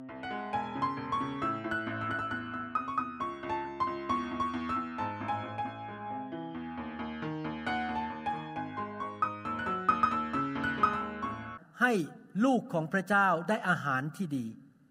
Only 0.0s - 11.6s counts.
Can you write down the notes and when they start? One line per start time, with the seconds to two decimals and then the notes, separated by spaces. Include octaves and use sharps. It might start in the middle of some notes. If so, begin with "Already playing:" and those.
Already playing: C3
0.09 C2
0.23 F#5
0.31 G#3
0.53 E1 G#5
0.75 C#3
0.82 C6
0.97 E1
1.12 C#6
1.20 C#3
1.42 A2 E6
1.64 A2
1.71 F#6
1.87 A1
2.01 E6
2.09 A1 F#6
2.19 E6
2.31 E2 F#6
2.54 E2 E6
2.75 C3 D#6
2.88 C#6
2.98 E2 D#6
3.20 C#2 C#6
3.43 C#2
3.49 A5
3.65 C#2
3.80 C6
3.87 C#2
4.09 E2 C#6
4.31 E2
4.40 C#6
4.53 E2
4.69 E6
4.76 E2
4.98 G#2 A5
5.21 A1
5.28 G#5
5.43 A1
5.58 G#5
5.65 A1
5.88 G#3
6.10 C3
6.32 E3
6.54 E2
6.77 D#2
6.99 D#2
7.22 D#3
7.44 D#2
7.66 D#2 F#5
7.89 D#2
7.95 A5
8.10 D#2
8.26 G#5
8.33 D#3
8.56 G#1 G#5
8.77 G#3 C6
9.00 G#2 C#6
9.22 G#2 D#6
9.45 D#2 E6
9.59 F#6
9.66 F#3 E6
9.88 D#2 D#6
10.03 D#6
10.11 D#2 E6
10.33 C#3 E6
10.55 D#2
10.64 F#6
10.78 G#3
10.83 D#6
10.93 E6
11.01 D#2
11.22 A1 C#6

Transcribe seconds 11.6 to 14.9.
ให้ลูกของพระเจ้าได้อาหารที่ดี